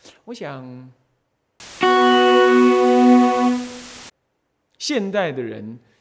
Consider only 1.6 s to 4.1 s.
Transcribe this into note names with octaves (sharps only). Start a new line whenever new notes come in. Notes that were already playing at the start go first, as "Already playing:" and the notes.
B3 F#4